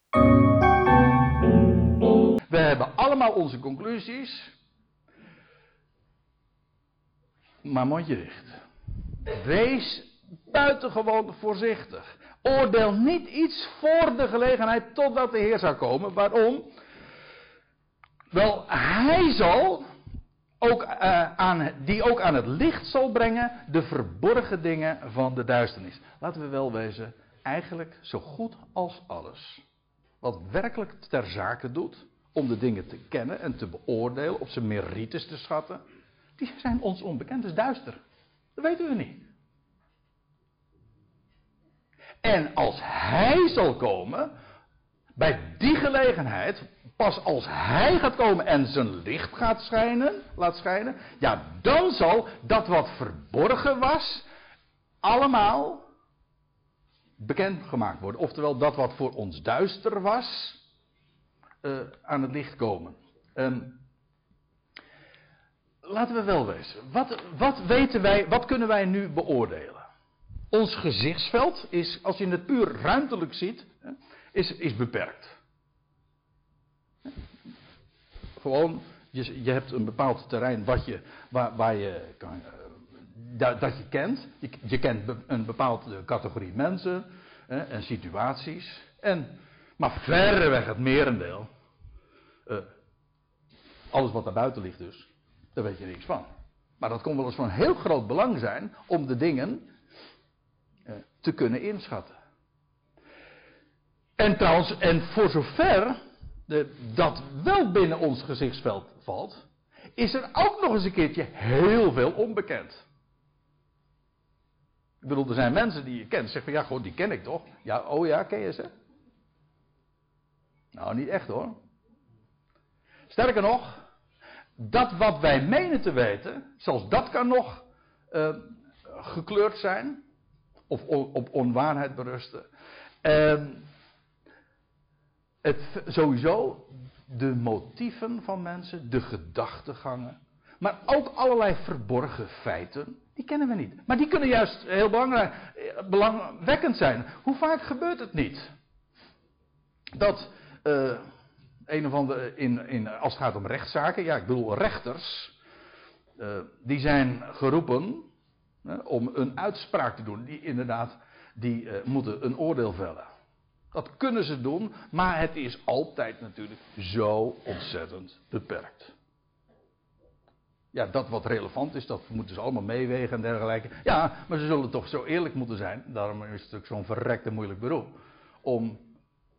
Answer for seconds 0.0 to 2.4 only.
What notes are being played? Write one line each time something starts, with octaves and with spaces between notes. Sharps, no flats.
D2 G#2 B2 C#4 D#5 C#6
F#4 G5 C#6
D2 C3 B3 G5 A5 C#6
E2 A#2 F3 F#3 A3
F#3 A3 A#3 C4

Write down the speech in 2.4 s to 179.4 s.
We hebben allemaal onze conclusies. Maar mondje dicht. Wees buitengewoon voorzichtig. Oordeel niet iets voor de gelegenheid totdat de Heer zou komen. Waarom? Wel, hij zal ook, uh, aan, die ook aan het licht zal brengen de verborgen dingen van de duisternis. Laten we wel wezen, eigenlijk zo goed als alles. Wat werkelijk ter zake doet om de dingen te kennen en te beoordelen, op zijn merites te schatten, die zijn ons onbekend. Dat is duister. Dat weten we niet. En als hij zal komen, bij die gelegenheid, pas als hij gaat komen en zijn licht gaat schijnen, laat schijnen, ja, dan zal dat wat verborgen was, allemaal bekend gemaakt worden. Oftewel, dat wat voor ons duister was, uh, aan het licht komen. Um, laten we wel wezen. Wat, wat weten wij, wat kunnen wij nu beoordelen? Ons gezichtsveld is, als je het puur ruimtelijk ziet, is, is beperkt. Gewoon, je, je hebt een bepaald terrein wat je, waar, waar je kan, uh, dat, dat, je kent. Je, kent een bepaalde categorie mensen en situaties. En, maar verreweg het merendeel. Uh, alles wat daar buiten ligt dus. Daar weet je niks van. Maar dat kon wel eens van heel groot belang zijn om de dingen te kunnen inschatten. En trouwens, en voor zover dat wel binnen ons gezichtsveld valt, is er ook nog eens een keertje heel veel onbekend. Ik bedoel, er zijn mensen die je kent. Zeg van ja, gewoon die ken ik toch? Ja, oh ja, ken je ze? Nou, niet echt hoor. Sterker nog, dat wat wij menen te weten, zelfs dat kan nog uh, gekleurd zijn. Of op onwaarheid berusten. Uh, het, sowieso de motieven van mensen, de gedachtegangen. Maar ook allerlei verborgen feiten. Die kennen we niet. Maar die kunnen juist heel belangrijk, eh, belangwekkend zijn. Hoe vaak gebeurt het niet? Dat uh, een of andere, in, in, als het gaat om rechtszaken, ja, ik bedoel rechters, uh, die zijn geroepen om een uitspraak te doen. Die inderdaad, die moeten een oordeel vellen. Dat kunnen ze doen, maar het is altijd natuurlijk zo ontzettend beperkt. Ja, dat wat relevant is, dat moeten ze allemaal meewegen en dergelijke. Ja, maar ze zullen toch zo eerlijk moeten zijn. Daarom is het natuurlijk zo'n verrekte moeilijk beroep. Om,